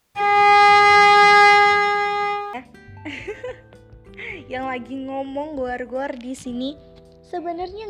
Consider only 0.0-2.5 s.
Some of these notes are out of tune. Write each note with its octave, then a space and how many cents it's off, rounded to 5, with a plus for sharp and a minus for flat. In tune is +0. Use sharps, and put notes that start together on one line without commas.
G#4 -25